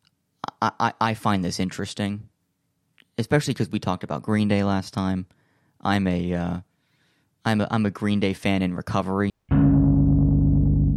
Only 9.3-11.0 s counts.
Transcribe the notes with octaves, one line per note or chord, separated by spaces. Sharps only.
G1 C#2 C#4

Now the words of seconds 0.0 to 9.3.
I, I, I find this interesting, especially because we talked about Green Day last time. I'm a uh, I'm a I'm a Green Day fan in recovery.